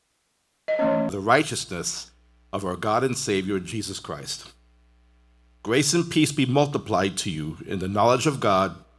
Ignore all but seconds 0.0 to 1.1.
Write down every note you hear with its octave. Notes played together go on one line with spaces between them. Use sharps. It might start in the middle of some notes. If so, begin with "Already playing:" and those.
D#5
E3 A3 C#4 C#5